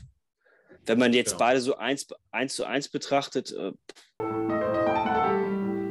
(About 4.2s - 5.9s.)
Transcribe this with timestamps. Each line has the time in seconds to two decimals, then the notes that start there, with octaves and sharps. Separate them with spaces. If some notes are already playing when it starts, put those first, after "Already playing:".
Already playing: A2 A3 A4
4.30 A2
4.48 A3 D#5
4.61 C5
4.68 A2
4.74 D#5
4.87 A3 G5
4.95 A5
5.05 A3 F#5
5.15 A4
5.24 G3 G4
5.43 G3
5.62 A2